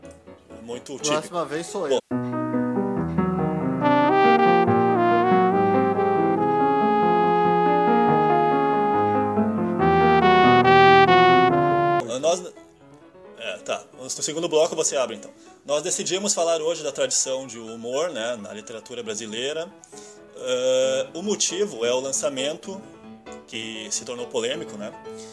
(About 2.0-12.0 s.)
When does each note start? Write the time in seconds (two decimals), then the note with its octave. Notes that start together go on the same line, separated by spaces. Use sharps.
2.11 B2
2.32 D#4
2.53 B3
2.76 G3
2.97 E2
3.18 F#3
3.38 D#3
3.60 C3
3.81 C3 D4
4.03 D#4
4.10 G4
4.24 A#3
4.38 G4
4.46 F3
4.67 A#2 G4
4.88 D#4
4.96 F4
5.10 A#3
5.24 F#4
5.31 F#3
5.52 G#2 G4
5.74 C4
5.95 G#3 G4
6.16 E3
6.37 C3 G#4
6.59 C#4
6.81 A3
7.02 F3
7.24 F3
7.45 F3
7.66 D4
7.87 A#3
8.08 D#3
8.30 F4
8.51 C#4
8.73 G#3
8.94 G#2
9.15 C4
9.36 A3
9.58 F3
9.79 E2 G4
10.01 A#3
10.22 G3 F#4
10.44 B2
10.64 E2 G4
10.86 E2
11.07 F3 F#4
11.29 C3
11.50 D3 F4
11.72 D3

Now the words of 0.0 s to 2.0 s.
muito típico. Próxima vez sou eu.